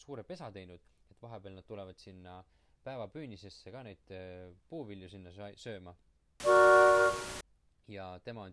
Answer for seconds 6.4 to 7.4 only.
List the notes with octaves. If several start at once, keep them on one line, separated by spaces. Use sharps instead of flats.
F#4 A#4 D5 C#6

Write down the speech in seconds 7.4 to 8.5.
ja tema on